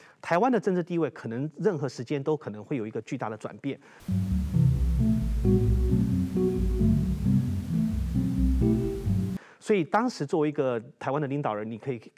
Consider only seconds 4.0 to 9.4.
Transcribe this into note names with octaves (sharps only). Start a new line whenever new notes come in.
G2 F#3
D2
C3 E3
B1
B2 A3
A1
A2 G3 B3 F#4
B1
B2 F#3 A3 C4
F#2
F#3 B3 F#4
A1
G2 D3 F#3 A3
C2
C3 G3 B3
F#2
E3 A3
C2
B2 F#3 C4
B1
B2 A3 E4 G4
G1
G2 F#3